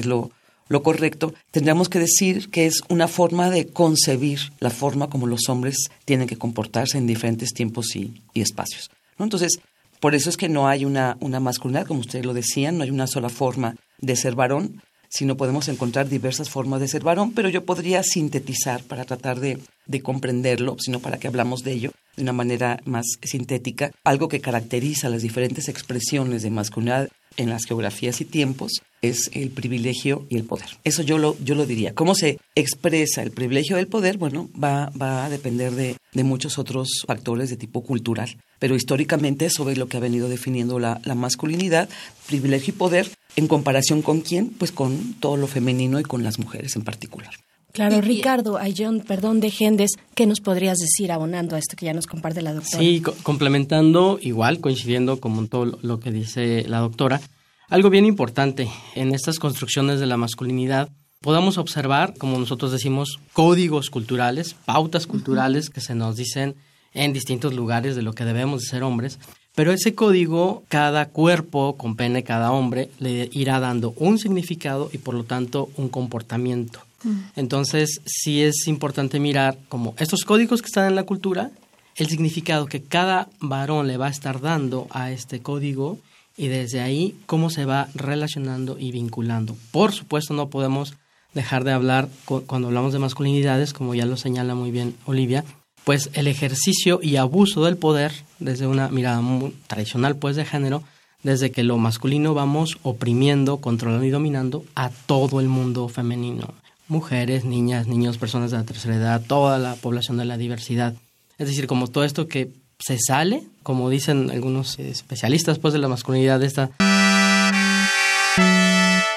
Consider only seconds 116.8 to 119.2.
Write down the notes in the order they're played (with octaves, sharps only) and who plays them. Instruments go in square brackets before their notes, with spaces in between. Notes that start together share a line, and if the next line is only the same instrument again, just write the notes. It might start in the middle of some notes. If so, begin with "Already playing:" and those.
Already playing: [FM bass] G3 [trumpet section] D4 G4 B4 E5
[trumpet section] A3 C#4 G4
[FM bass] F#3 [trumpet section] D4 A4 E5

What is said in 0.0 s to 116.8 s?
es lo, lo correcto, tendríamos que decir que es una forma de concebir la forma como los hombres tienen que comportarse en diferentes tiempos y, espacios. ¿no? Entonces, por eso es que no hay una, una masculinidad, como ustedes lo decían, no hay una sola forma de ser varón, sino podemos encontrar diversas formas de ser varón, pero yo podría sintetizar para tratar de, de comprenderlo, sino para que hablamos de ello de una manera más sintética, algo que caracteriza las diferentes expresiones de masculinidad en las geografías y tiempos es el privilegio y el poder. Eso yo lo, yo lo diría. ¿Cómo se expresa el privilegio del poder? Bueno, va, va a depender de, de muchos otros factores de tipo cultural. Pero históricamente eso es lo que ha venido definiendo la, la masculinidad, privilegio y poder, en comparación con quién? Pues con todo lo femenino y con las mujeres en particular. Claro, Ricardo, John, perdón, de Gendes, ¿qué nos podrías decir abonando a esto que ya nos comparte la doctora? Sí, complementando, igual, coincidiendo con todo lo que dice la doctora, algo bien importante en estas construcciones de la masculinidad, podamos observar, como nosotros decimos, códigos culturales, pautas culturales que se nos dicen en distintos lugares de lo que debemos de ser hombres, pero ese código, cada cuerpo con pene, cada hombre, le irá dando un significado y por lo tanto un comportamiento. Entonces, sí es importante mirar como estos códigos que están en la cultura, el significado que cada varón le va a estar dando a este código y desde ahí cómo se va relacionando y vinculando. Por supuesto, no podemos dejar de hablar cuando hablamos de masculinidades, como ya lo señala muy bien Olivia, pues el ejercicio y abuso del poder desde una mirada muy tradicional pues de género, desde que lo masculino vamos oprimiendo, controlando y dominando a todo el mundo femenino mujeres, niñas, niños, personas de la tercera edad, toda la población de la diversidad. Es decir, como todo esto que se sale, como dicen algunos especialistas pues de la masculinidad, esta